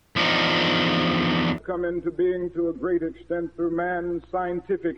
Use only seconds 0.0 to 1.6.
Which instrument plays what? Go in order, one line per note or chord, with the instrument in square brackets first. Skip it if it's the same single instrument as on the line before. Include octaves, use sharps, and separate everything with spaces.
[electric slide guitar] E2 F3 D4 D#4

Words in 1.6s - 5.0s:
come into being to a great extent through man's scientific